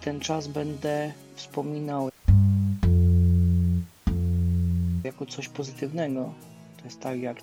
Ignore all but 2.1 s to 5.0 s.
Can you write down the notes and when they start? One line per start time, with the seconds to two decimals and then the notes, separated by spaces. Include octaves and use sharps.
2.28 G2
2.83 F2
4.07 F2